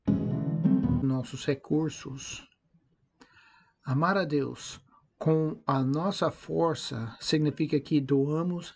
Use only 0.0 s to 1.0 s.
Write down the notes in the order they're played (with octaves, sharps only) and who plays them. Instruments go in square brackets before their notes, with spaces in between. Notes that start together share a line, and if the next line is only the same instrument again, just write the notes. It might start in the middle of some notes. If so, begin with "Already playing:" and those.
[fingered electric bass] B2 E3 G#3 C#4
D3 E3
F#3 G3 A3 C4
D#2 A#2 D#3 B3